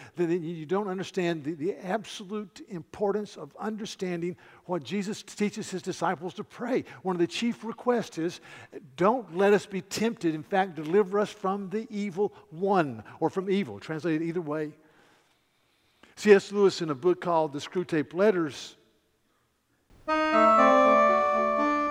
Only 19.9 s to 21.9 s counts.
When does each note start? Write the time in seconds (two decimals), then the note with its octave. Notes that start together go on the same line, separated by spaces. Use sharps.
20.08 D#4 D#5
20.33 A3 E5
20.58 C4 D5
20.84 A3
21.09 F#4
21.34 A3
21.58 D4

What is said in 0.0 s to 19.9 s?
then you don't understand the, the, absolute importance of understanding what Jesus teaches his disciples to pray. One of the chief requests is don't let us be tempted. In fact, deliver us from the evil one, or from evil, translated either way. C.S. Lewis, in a book called The Screwtape Letters,